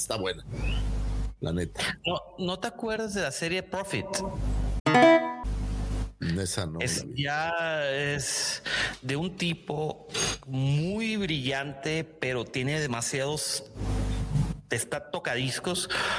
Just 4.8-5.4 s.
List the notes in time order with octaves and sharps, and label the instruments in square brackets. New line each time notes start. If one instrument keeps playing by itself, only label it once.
[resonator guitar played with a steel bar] D#3
B3
E4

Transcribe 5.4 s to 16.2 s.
Esa no. Es, ya es de un tipo muy brillante, pero tiene demasiados está tocadiscos,